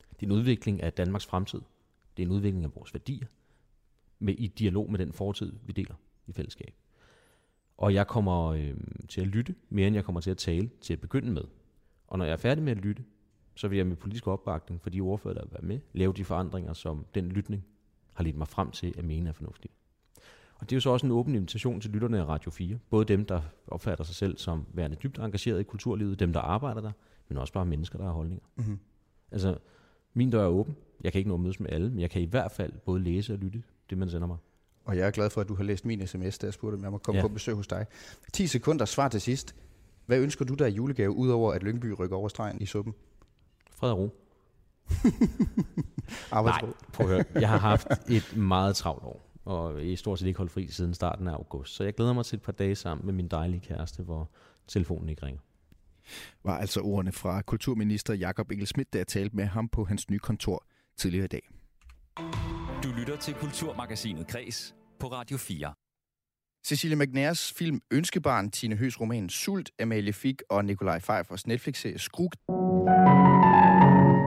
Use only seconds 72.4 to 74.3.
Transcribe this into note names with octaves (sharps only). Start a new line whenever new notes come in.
F#3
F#2
F#2 F#5
C#3 B5
F#3 A#5
F#2 A5
G#5
F#2 A5
C#3 A#5
A#2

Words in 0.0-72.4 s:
Det er en udvikling af Danmarks fremtid. Det er en udvikling af vores værdier, med, i dialog med den fortid, vi deler i fællesskab. Og jeg kommer øh, til at lytte mere, end jeg kommer til at tale til at begynde med. Og når jeg er færdig med at lytte, så vil jeg med politisk opbakning for de ordfører, der vil være med, lave de forandringer, som den lytning har ledt mig frem til at mene er fornuftige. Og det er jo så også en åben invitation til lytterne af Radio 4. Både dem, der opfatter sig selv som værende dybt engageret i kulturlivet, dem, der arbejder der, men også bare mennesker, der har holdninger. Mm-hmm. Altså, min dør er åben. Jeg kan ikke nå at mødes med alle, men jeg kan i hvert fald både læse og lytte det, man sender mig. Og jeg er glad for, at du har læst min sms, da jeg spurgte, om jeg må komme ja. på besøg hos dig. 10 sekunder svar til sidst. Hvad ønsker du der i julegave, udover at Lyngby rykker over stregen i suppen? Fred og ro. Nej, prøv at høre. Jeg har haft et meget travlt år, og i stort set ikke holdt fri siden starten af august. Så jeg glæder mig til et par dage sammen med min dejlige kæreste, hvor telefonen ikke ringer. Var altså ordene fra kulturminister Jakob Engel Schmidt, da jeg talte med ham på hans nye kontor tidligere i dag. Du lytter til Kulturmagasinet Kres på Radio 4. Cecilie McNairs film Ønskebarn, Tine Høs roman Sult, Amalie Fik og Nikolaj Pfeiffers Netflix-serie Skruk,